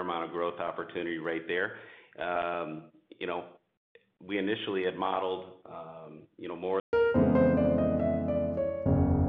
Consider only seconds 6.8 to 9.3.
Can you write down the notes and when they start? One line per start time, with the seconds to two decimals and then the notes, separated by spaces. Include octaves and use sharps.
6.93 A#4
7.14 F2 C#3 E3 G#3 B3 C5
7.35 C5
7.57 D5
7.78 D#5
7.99 E5
8.28 D5
8.57 C#5
8.86 F#1 E2 C#3 C#5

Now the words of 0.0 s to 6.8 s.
amount of growth opportunity right there. Um, you know, we initially had modeled, um, you know, more